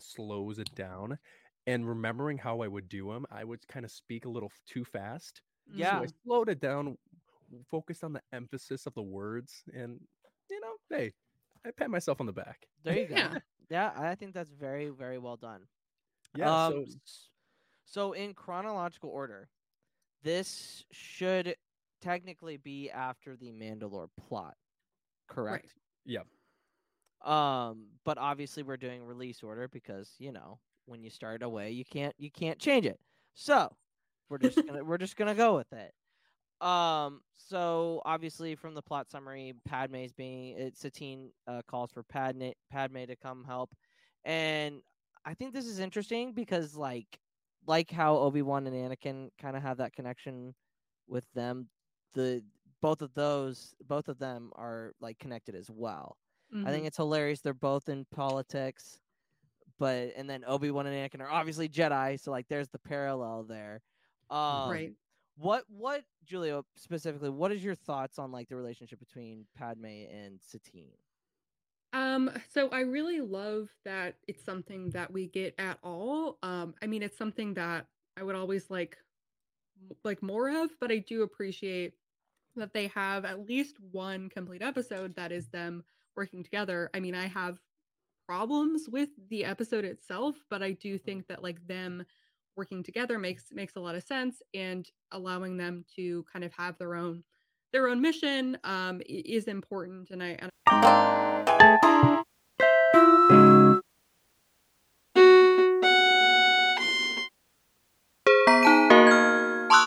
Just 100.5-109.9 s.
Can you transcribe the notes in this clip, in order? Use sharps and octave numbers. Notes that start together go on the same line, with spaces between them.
G#2 G5 A#5 D6
G#2 A#3 C4 D4
E3 G#3 G5 G#5
A3 G#4 A5
D4 E4 G#4 A#5 C6
C5 E5 G6 B6
E4 F4 E6
C#3 G#3 D#4 F#4 C#5
F#4
F#5
C6
G#4 C5
B3 A#5 B6
D#4 A5 D#7
A#3 F#4 A#4 F5
F6 G#6
A5 C6 C#6 D#6 E6 F#6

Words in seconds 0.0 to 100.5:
of slows it down. And remembering how I would do him, I would kind of speak a little too fast. Yeah. So I slowed it down, focused on the emphasis of the words, and you know, hey, I pat myself on the back. There you go. Yeah. yeah, I think that's very, very well done. Yeah. Um, so so in chronological order, this should technically be after the Mandalore plot, correct? yeah, Um, but obviously we're doing release order because you know when you start away, you can't you can't change it. So we're just gonna we're just gonna go with it. Um, so obviously from the plot summary, Padme's being it Satine uh, calls for Padme Padme to come help, and I think this is interesting because like like how Obi Wan and Anakin kind of have that connection with them, the both of those both of them are like connected as well. I think it's hilarious. They're both in politics, but and then Obi Wan and Anakin are obviously Jedi, so like there's the parallel there. Um, right. What what Julia specifically? What is your thoughts on like the relationship between Padme and Satine? Um, so I really love that it's something that we get at all. Um, I mean, it's something that I would always like like more of, but I do appreciate that they have at least one complete episode that is them working together. I mean, I have problems with the episode itself, but I do think that like them working together makes makes a lot of sense and allowing them to kind of have their own their own mission um, is important and I and